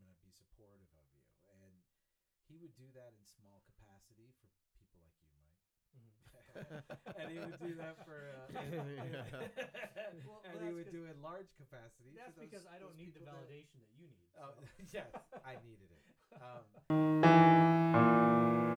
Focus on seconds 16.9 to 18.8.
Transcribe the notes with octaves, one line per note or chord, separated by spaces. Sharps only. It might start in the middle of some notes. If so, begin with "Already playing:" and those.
Already playing: D#3
E3
A#2